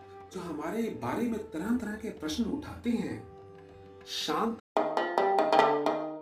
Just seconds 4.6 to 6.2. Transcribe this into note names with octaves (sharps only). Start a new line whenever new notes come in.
D#3
F3
G3
D#3
D#3
D3
D#3